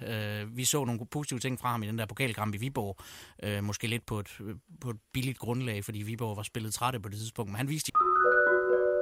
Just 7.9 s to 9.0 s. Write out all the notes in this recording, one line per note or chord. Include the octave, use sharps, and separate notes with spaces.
D#6
F#4 E6
F#6
B4 D5
F#6
F#4
B4 D5